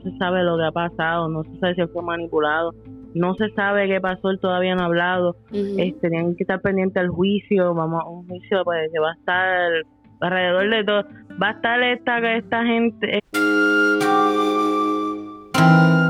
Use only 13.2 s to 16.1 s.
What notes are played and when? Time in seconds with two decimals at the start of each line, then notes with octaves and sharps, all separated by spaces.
13.34 G#2 F6
14.01 F#4 G4 D6
15.54 D#3 E3 C4 F6